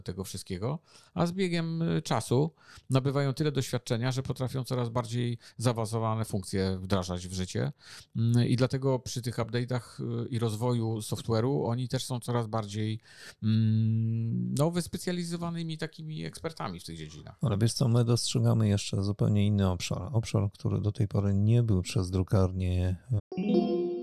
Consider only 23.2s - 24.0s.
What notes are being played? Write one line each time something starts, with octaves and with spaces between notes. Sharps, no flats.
F#4
F#3
G#3
B3
F4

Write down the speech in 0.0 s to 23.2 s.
tego wszystkiego, a z biegiem y, czasu nabywają tyle doświadczenia, że potrafią coraz bardziej zaawansowane funkcje wdrażać w życie mm, i dlatego przy tych update'ach y, i rozwoju software'u oni też są coraz bardziej mm, no, wyspecjalizowanymi takimi ekspertami w tych dziedzinach. Ale wiesz co, my dostrzegamy jeszcze zupełnie inny obszar, obszar, który do tej pory nie był przez drukarnię